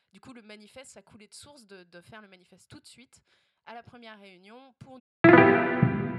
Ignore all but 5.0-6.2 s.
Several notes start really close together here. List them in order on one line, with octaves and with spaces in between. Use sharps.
E4 F4 B3 G4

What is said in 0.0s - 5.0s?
du coup, le manifeste, ça coulait de source de, de faire le manifeste tout de suite, à la première réunion, pour